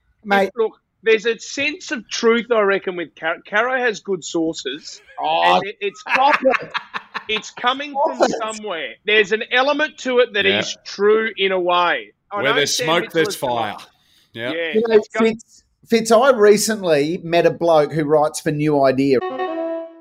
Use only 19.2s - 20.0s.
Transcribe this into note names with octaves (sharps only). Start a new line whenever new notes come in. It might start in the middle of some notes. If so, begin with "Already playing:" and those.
F#4
C4
F#4
E4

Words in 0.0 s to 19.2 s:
Mate. look there's a sense of truth, I reckon, with Caro. Caro has good sources. Oh, and it, it's it's coming from somewhere. There's an element to it that is Yeah. true in a way. I Where there's Sam smoke, there's fire. Yeah. Yeah, You know, Fitz, Fitz, I recently met a bloke who writes for New Idea,